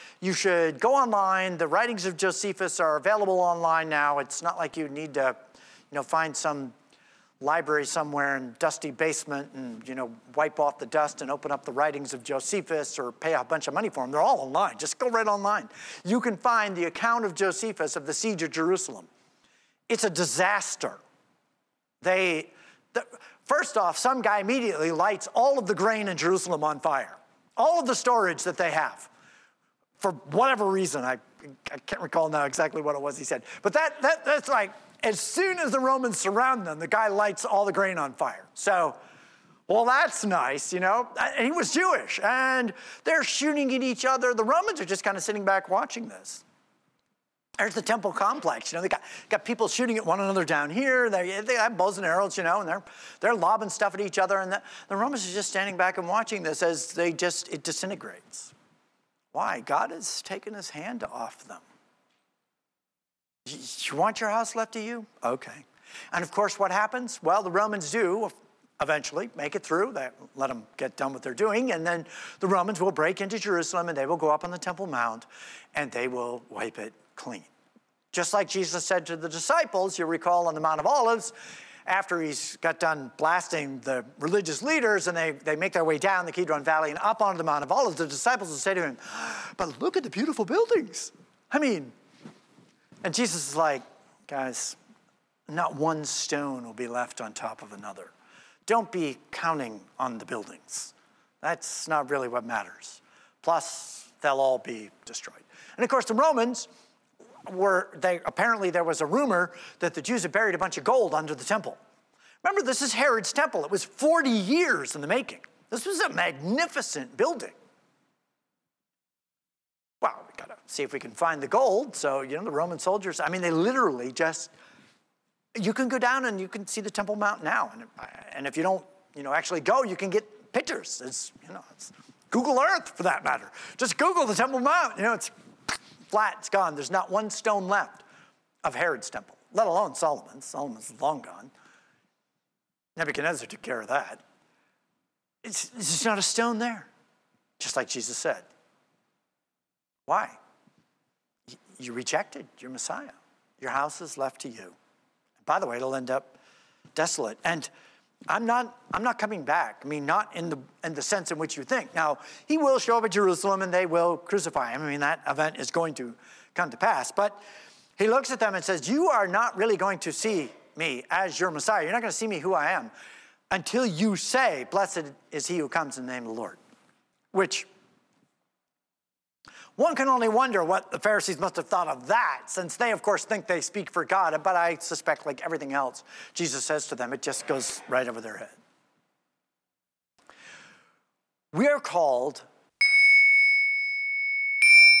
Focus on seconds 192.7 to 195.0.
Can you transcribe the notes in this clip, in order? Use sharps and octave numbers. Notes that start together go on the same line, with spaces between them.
C#7
D7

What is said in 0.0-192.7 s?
You should go online. The writings of Josephus are available online now. It's not like you need to, you know, find some library somewhere in dusty basement and you know wipe off the dust and open up the writings of Josephus or pay a bunch of money for them. They're all online. Just go right online. You can find the account of Josephus of the siege of Jerusalem. it's a disaster. They, the, first off, some guy immediately lights all of the grain in Jerusalem on fire, all of the storage that they have. For whatever reason, I, I can't recall now exactly what it was he said. But that, that, that's like, as soon as the Romans surround them, the guy lights all the grain on fire. So, well, that's nice, you know. And he was Jewish, and they're shooting at each other. The Romans are just kind of sitting back watching this. There's the temple complex. You know, they got, got people shooting at one another down here. They, they have bows and arrows, you know, and they're, they're lobbing stuff at each other. And the, the Romans are just standing back and watching this as they just, it disintegrates. Why? God has taken his hand off them. You want your house left to you? Okay. And of course, what happens? Well, the Romans do eventually make it through. They let them get done what they're doing. And then the Romans will break into Jerusalem and they will go up on the Temple Mount and they will wipe it clean. Just like Jesus said to the disciples, you recall on the Mount of Olives, after he's got done blasting the religious leaders and they, they make their way down the Kidron Valley and up onto the Mount of Olives, the disciples will say to him, But look at the beautiful buildings. I mean, and Jesus is like, Guys, not one stone will be left on top of another. Don't be counting on the buildings. That's not really what matters. Plus, they'll all be destroyed. And of course, the Romans were, they, apparently there was a rumor that the Jews had buried a bunch of gold under the temple. Remember, this is Herod's temple. It was 40 years in the making. This was a magnificent building. Well, we gotta see if we can find the gold. So, you know, the Roman soldiers, I mean, they literally just, you can go down and you can see the Temple Mount now. And, and if you don't, you know, actually go, you can get pictures. It's, you know, it's Google Earth for that matter. Just Google the Temple Mount. You know, it's flat, it's gone. There's not one stone left of Herod's temple, let alone Solomon's. Solomon's long gone. Nebuchadnezzar took care of that. It's, it's just not a stone there, just like Jesus said. Why? You rejected your Messiah. Your house is left to you. By the way, it'll end up desolate. And I'm not, I'm not coming back. I mean, not in the, in the sense in which you think. Now, he will show up at Jerusalem and they will crucify him. I mean, that event is going to come to pass. But he looks at them and says, You are not really going to see me as your Messiah. You're not going to see me who I am until you say, Blessed is he who comes in the name of the Lord. Which one can only wonder what the Pharisees must have thought of that, since they, of course, think they speak for God. But I suspect, like everything else Jesus says to them, it just goes right over their head. We are called